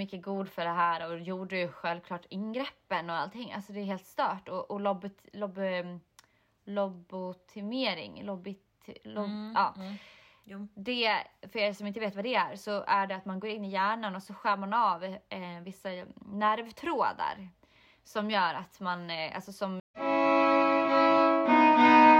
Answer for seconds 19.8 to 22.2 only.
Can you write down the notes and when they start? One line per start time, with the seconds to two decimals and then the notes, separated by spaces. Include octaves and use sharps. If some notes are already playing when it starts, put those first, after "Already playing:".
19.99 C#4 E4
20.87 C#4 E4
21.46 B3 D#4
21.75 B3 D#4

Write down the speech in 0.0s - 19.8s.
gick i god för det här och gjorde ju självklart ingreppen och allting. Alltså det är helt stört. Och, och lobbet, lobb, lobotimering, lobbit, lob, ja. Jo. Det, för er som inte vet vad det är, så är det att man går in i hjärnan och så skär man av eh, vissa nervtrådar. Som gör att man, eh, alltså som